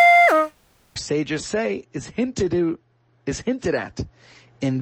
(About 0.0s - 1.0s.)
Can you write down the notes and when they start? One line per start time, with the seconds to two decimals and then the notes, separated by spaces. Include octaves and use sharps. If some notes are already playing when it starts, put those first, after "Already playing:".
Already playing: F5
0.30 D#4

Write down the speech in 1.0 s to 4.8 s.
sages say is hinted to, is hinted at in